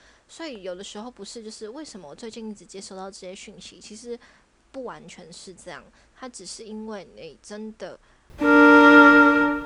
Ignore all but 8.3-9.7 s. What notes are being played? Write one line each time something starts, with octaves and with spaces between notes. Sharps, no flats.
D4 A#4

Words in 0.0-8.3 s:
所以有的时候不是，就是为什么我最近一直接收到这些讯息？其实不完全是这样，它只是因为你真的